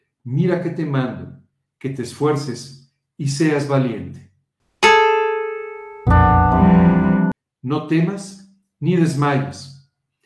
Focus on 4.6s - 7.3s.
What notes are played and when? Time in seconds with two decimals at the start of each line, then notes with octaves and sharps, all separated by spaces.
4.83 G#4 A4
6.07 E1 A#1 F2 B3 D4
6.52 C3 E3 F3 G3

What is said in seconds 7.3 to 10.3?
No temas ni desmayes.